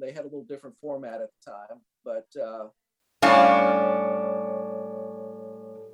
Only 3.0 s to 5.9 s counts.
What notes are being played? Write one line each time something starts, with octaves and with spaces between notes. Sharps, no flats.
A2 G3 C#4 D4 F5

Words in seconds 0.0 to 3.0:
They had a little different format at the time but uh,